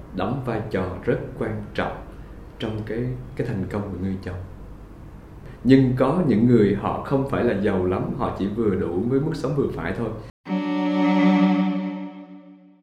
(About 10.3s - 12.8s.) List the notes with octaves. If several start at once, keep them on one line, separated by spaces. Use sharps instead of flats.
F#3 D4